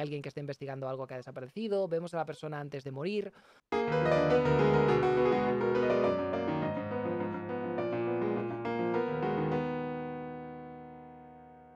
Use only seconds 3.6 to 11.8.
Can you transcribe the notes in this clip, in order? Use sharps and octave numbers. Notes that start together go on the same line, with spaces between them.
A#3 G#4
D#2 B4
F3 D#5
D5
D3
B3 B4
D2 A#4
G#3 G#4
D3 A#4
B2 G#4
B2 F#4
B3
G#4
G#3 F#4
B2
B2 A#4
A#4
B3 B4
D#5
G#3 D5
F#2 D5
F#2
A#3 D5
D#3
G#2 D#5
G#2
B3
F3
G#2
G#2
B3
F3
A#2 D5
A#2
B3
G#3
A#2
A#2
A#3
F3
B3 A#4
D#2
G#3 F#4
D#3
B3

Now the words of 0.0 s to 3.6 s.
alguien que está investigando algo que ha desaparecido, vemos a la persona antes de morir.